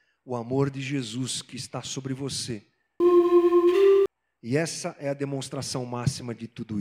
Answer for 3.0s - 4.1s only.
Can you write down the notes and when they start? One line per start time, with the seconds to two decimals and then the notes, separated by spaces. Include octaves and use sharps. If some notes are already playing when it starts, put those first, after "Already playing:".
Already playing: F4
3.67 F4
3.73 G4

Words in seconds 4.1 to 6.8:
E essa é a demonstração máxima de tudo